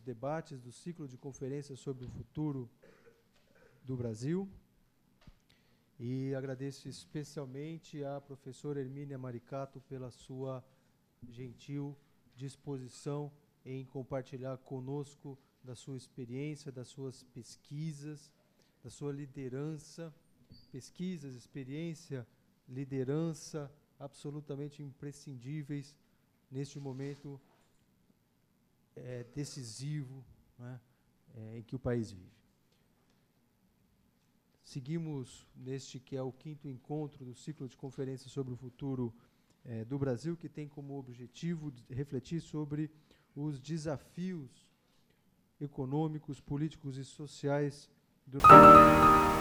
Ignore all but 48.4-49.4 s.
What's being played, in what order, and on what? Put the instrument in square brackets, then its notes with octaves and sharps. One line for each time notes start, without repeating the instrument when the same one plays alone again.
[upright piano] D#6
D#2 D#3 G3 A#3 D4 E6
E6
D#6
D#6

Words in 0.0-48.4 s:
debates do ciclo de conferências sobre o futuro do Brasil. E agradeço especialmente à professora Hermínia Maricato pela sua gentil disposição em compartilhar conosco da sua experiência, das suas pesquisas, da sua liderança, pesquisas, experiência, liderança absolutamente imprescindíveis neste momento é, decisivo né, é, em que o país vive. Seguimos neste que é o quinto encontro do ciclo de conferências sobre o futuro é, do Brasil, que tem como objetivo refletir sobre os desafios econômicos, políticos e sociais do